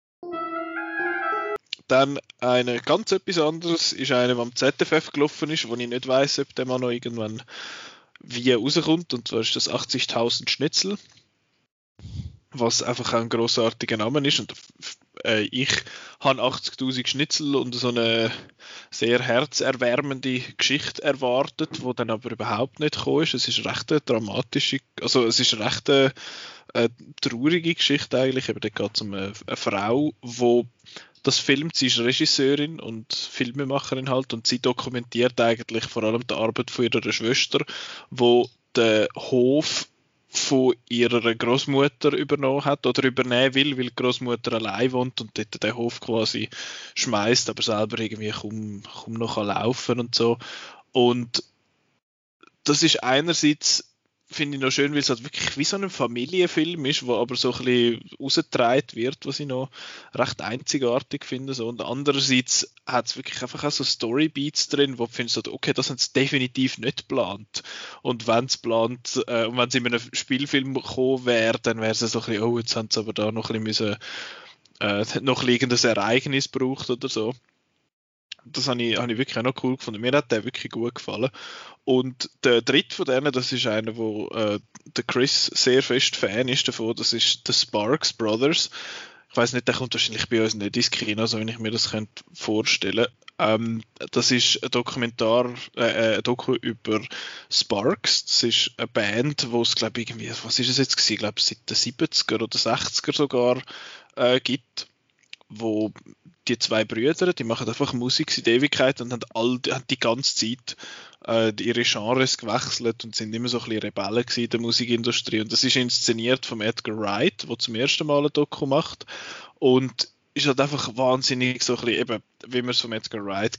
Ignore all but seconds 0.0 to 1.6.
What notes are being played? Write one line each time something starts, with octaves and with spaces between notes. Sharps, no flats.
F4
E4 E5
E5
F5
G#5
F4 G5
F5
G5
E5
G#4